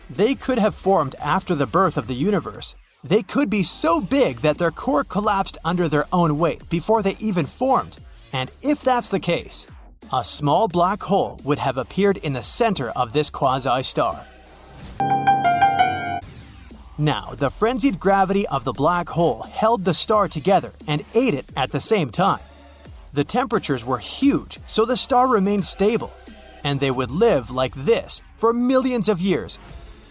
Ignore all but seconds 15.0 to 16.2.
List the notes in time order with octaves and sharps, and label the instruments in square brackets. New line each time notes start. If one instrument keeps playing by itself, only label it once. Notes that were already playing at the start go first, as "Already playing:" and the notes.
Already playing: [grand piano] C#3 F3 G#3 B3 G5
G5
G5
F5
G5
F#5